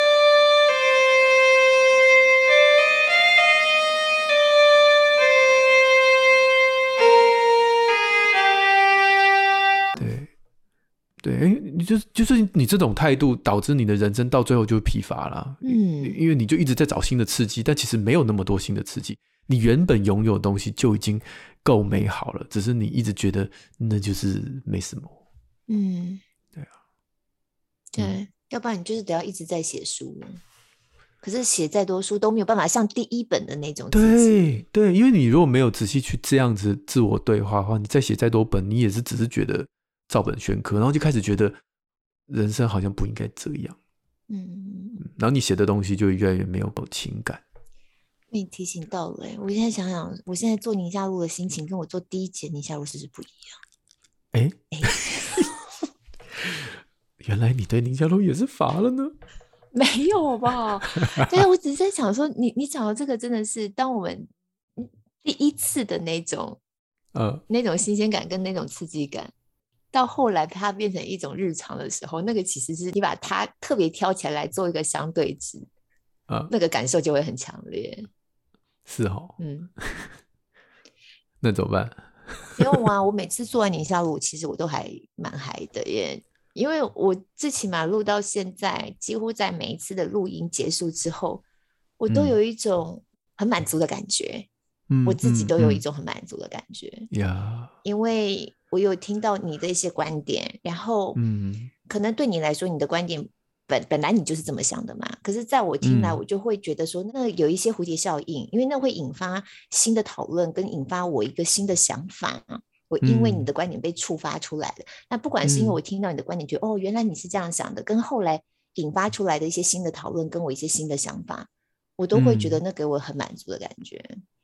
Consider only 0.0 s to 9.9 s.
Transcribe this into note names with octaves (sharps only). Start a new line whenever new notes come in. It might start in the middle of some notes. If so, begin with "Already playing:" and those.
Already playing: D5
C5
D5
D#5
F5
D#5
D5
C5
A#4
G#4
G4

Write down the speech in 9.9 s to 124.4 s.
对，对，哎，你就就是你这种态度，导致你的人生到最后就疲乏了。嗯，因为你就一直在找新的刺激，但其实没有那么多新的刺激。你原本拥有的东西就已经够美好了，只是你一直觉得那就是没什么。嗯，对啊，对，嗯，要不然你就是得要一直在写书。可是写再多书都没有办法像第一本的那种。对对，因为你如果没有仔细去这样子自我对话的话，你再写再多本，你也是只是觉得照本宣科，然后就开始觉得人生好像不应该这样。嗯，然后你写的东西就越来越没有情感。被你提醒到了，我现在想想，我现在做宁夏路的心情跟我做第一节宁夏路是不是不一样？哎哎，原来你对宁夏路也是乏了呢。没有吧？对啊，我只是在想说，你你讲的这个真的是，当我们第一次的那种，呃，那种新鲜感跟那种刺激感，到后来它变成一种日常的时候，那个其实是你把它特别挑起来做一个相对值，啊，那个感受就会很强烈。是哦，嗯，那怎么办？没有啊，我每次做完宁夏路，其实我都还蛮嗨的耶。因为我最起码录到现在，几乎在每一次的录音结束之后，我都有一种很满足的感觉。嗯，我自己都有一种很满足的感觉。呀，嗯，因为我有听到你的一些观点，然后，嗯，可能对你来说，你的观点本本来你就是这么想的嘛。可是，在我听来，我就会觉得说，那有一些蝴蝶效应，因为那会引发新的讨论，跟引发我一个新的想法。我因为你的观点被触发出来了，嗯、那不管是因为我听到你的观点，觉得、嗯、哦，原来你是这样想的，跟后来引发出来的一些新的讨论，跟我一些新的想法，我都会觉得那给我很满足的感觉。